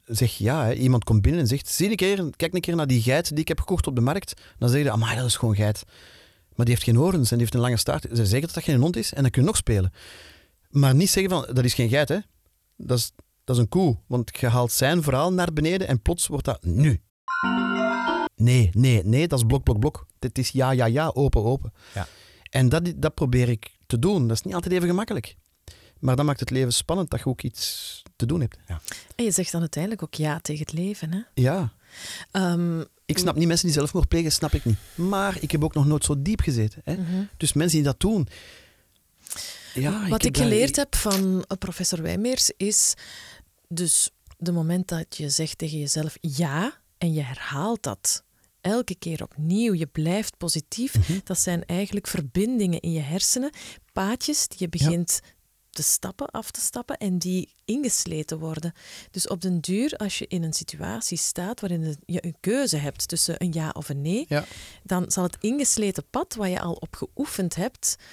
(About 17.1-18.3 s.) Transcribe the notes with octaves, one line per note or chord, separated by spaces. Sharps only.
C6 F6 F#6
G3 B3 F7 F#7
G4 F6 F7
E5 F6 C7
A#5 B5 F6 G6
D#4 F4 A5 F#6 G7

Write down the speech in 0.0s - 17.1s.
Zeg ja, hè. iemand komt binnen en zegt, zie een keer, kijk een keer naar die geit die ik heb gekocht op de markt. Dan zeg je, amai, dat is gewoon geit. Maar die heeft geen horens en die heeft een lange staart. Ze zeggen dat dat geen hond is en dan kun je nog spelen. Maar niet zeggen van, dat is geen geit, hè. Dat is, dat is een koe. Want je haalt zijn verhaal naar beneden en plots wordt dat nu.